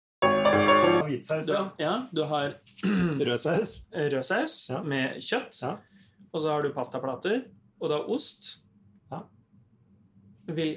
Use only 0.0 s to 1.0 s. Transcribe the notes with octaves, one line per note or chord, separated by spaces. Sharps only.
G#1 C#5
D5
G#2
C#5
F3